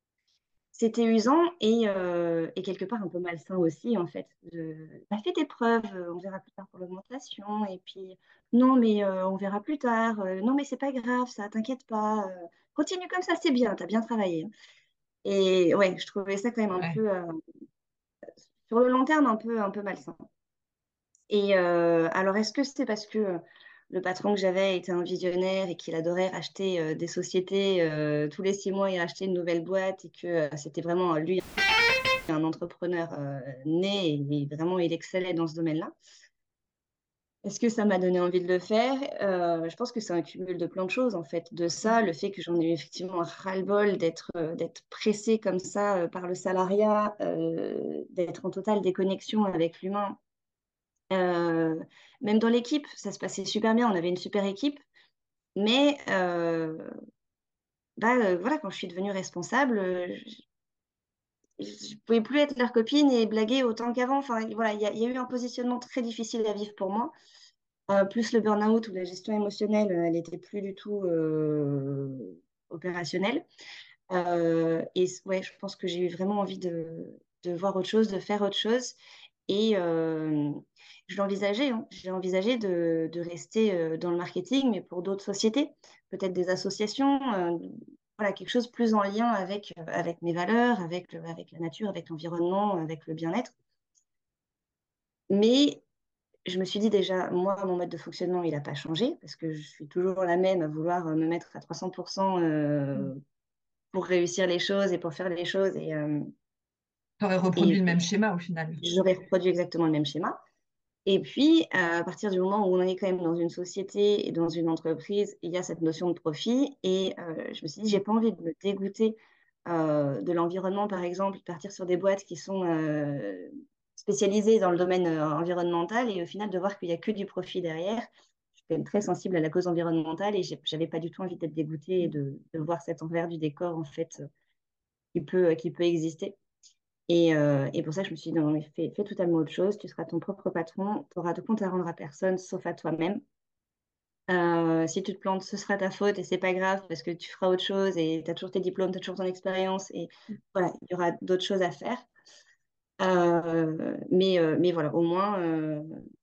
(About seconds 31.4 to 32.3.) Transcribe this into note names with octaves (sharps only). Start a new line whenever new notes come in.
G4
A4
A#4
C5
C5